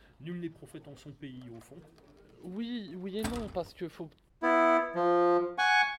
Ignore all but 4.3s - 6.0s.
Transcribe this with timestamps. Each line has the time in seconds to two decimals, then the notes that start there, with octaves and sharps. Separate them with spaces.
4.43 B3 E4
4.95 F3
5.58 F#5 G#5 C#6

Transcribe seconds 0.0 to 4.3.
Nul n'est prophète en son pays au fond. Oui, oui et non, parce qu'il faut